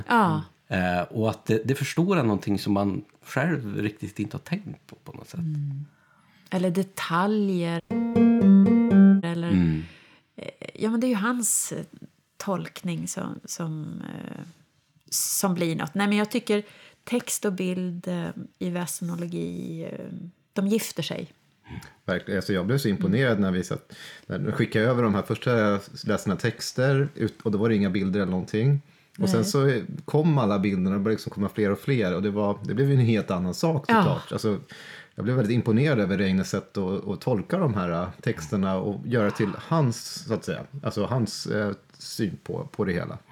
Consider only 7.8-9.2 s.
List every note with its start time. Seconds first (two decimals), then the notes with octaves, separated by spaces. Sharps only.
7.91 A#3
8.16 A#3
8.41 G3
8.66 A#3
8.91 G3